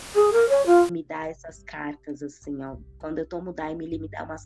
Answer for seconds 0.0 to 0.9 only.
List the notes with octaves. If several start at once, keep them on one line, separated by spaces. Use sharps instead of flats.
G#4
A#4
C#5
F4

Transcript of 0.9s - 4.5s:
me dá essas cartas assim, ó. Quando eu tomo Daime, ele me dá umas